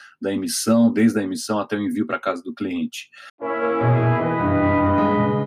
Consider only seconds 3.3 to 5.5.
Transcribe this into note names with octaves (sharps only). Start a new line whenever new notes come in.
A#3 C#4 E4
A#3
B2 E4 G#4
B2
E3 B4 D#5
G2
G2
G2
G#3
C#3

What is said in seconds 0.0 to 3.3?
da emissão, desde a emissão até o envio para casa do cliente.